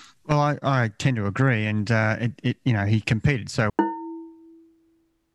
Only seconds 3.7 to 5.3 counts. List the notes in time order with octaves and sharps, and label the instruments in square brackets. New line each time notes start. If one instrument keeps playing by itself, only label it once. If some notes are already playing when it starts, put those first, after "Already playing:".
[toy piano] E4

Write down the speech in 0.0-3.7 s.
Well, I, I tend to agree, and uh, it, it, you know, he competed so